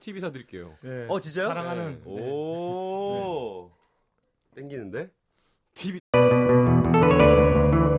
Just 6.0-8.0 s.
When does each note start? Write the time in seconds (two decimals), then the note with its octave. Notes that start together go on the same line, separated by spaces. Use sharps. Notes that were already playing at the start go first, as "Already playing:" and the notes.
6.14 B2 B4 D5
6.31 B2
6.49 B2
6.67 E2
6.85 E2
6.94 A4
7.01 D3 B4
7.11 C#5
7.19 D2 B4 D5
7.38 D2
7.55 D2
7.73 E3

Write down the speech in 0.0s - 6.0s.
TV 사드릴게요. 네. 어, 진짜요? 사랑하는. 네. 오. 땡기는데? TV